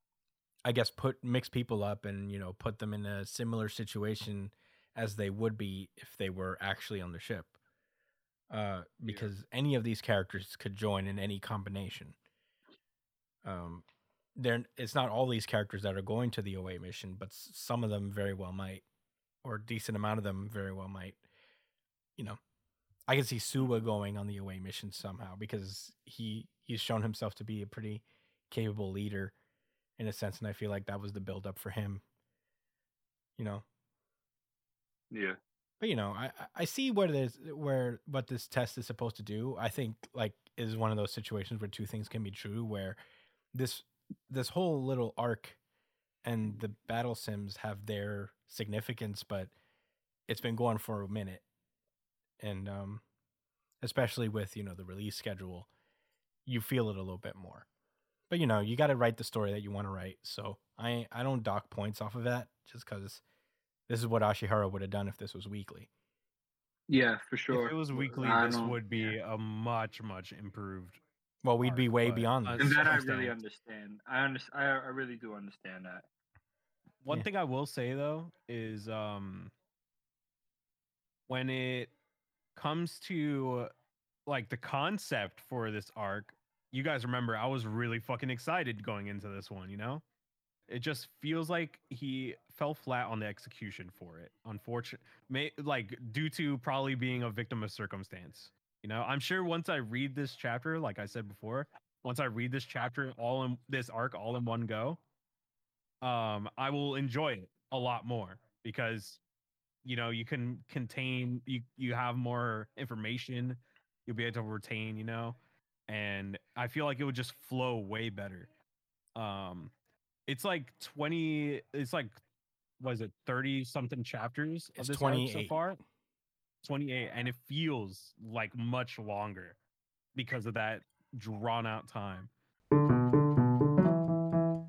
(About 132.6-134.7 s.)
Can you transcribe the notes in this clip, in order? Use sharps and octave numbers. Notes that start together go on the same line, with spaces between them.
D3
B2
D3
B2
D3
F#3
E3
E3
E3